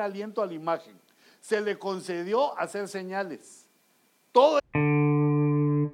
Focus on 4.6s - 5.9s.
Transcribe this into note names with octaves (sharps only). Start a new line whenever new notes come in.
D3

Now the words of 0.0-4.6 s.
aliento a la imagen, se le concedió hacer señales. Todo